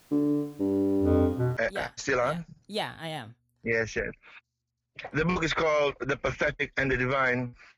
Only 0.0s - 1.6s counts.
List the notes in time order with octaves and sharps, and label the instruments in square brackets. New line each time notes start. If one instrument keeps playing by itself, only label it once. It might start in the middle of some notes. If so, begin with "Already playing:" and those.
[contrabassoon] D3
G2
[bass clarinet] F2
B2